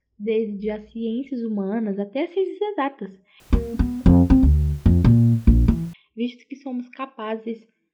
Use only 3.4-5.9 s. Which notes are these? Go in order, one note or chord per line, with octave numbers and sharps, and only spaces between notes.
A#3
B3
F2
C4
D2
F2
A#2
A#1
E3